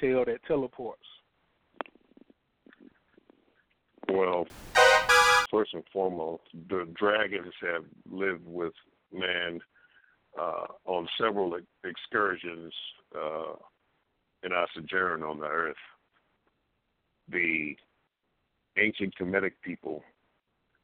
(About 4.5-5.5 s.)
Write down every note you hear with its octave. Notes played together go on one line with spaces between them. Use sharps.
B4 C5 D#5 F#5 G5 A#5
B4 G#5 D6 D#6 F6 G#6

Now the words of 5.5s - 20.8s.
first and foremost, the dragons have lived with man uh, on several excursions uh, in our sojourn on the earth. The ancient Kemetic people